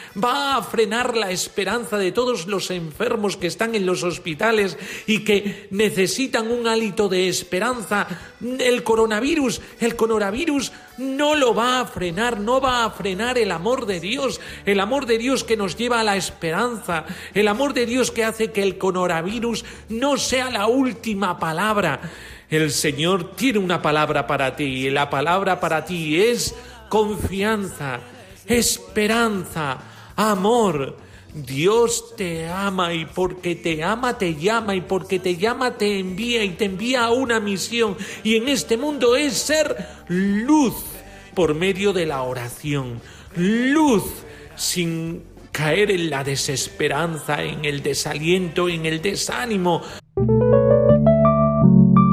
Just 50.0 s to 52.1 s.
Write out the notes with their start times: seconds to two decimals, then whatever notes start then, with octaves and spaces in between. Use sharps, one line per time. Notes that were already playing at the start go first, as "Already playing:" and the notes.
50.17 C#2 B2 A3 G4
50.29 A4
50.41 B4
50.53 C#5
50.71 D5
50.89 D2 D3 A3 D5
51.07 E5
51.25 D6
51.61 C#2 C#3 F#3 A3
51.97 D6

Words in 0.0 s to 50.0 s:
Va a frenar la esperanza de todos los enfermos que están en los hospitales y que necesitan un hálito de esperanza. El coronavirus, el coronavirus no lo va a frenar, no va a frenar el amor de Dios, el amor de Dios que nos lleva a la esperanza, el amor de Dios que hace que el coronavirus no sea la última palabra. El Señor tiene una palabra para ti y la palabra para ti es confianza, esperanza, amor. Dios te ama y porque te ama te llama y porque te llama te envía y te envía a una misión y en este mundo es ser luz por medio de la oración, luz sin caer en la desesperanza, en el desaliento, en el desánimo,